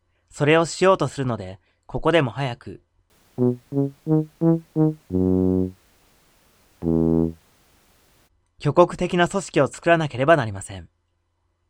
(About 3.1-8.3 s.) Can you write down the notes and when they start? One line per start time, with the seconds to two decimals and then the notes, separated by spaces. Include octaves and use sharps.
3.39 B2
3.73 C#3
4.08 D#3
4.42 E3
4.77 D#3
5.11 F#2
6.84 E2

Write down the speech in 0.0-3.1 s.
それをしようとするので、ここでも早く、